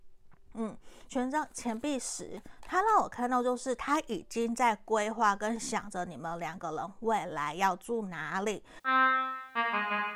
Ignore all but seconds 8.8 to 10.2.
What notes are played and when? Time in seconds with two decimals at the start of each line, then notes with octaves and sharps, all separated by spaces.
8.85 C4
9.56 A#3
9.73 G#3
9.90 G#3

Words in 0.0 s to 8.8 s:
嗯，权杖钱币十，他让我看到就是他已经在规划跟想着你们两个人未来要住哪里，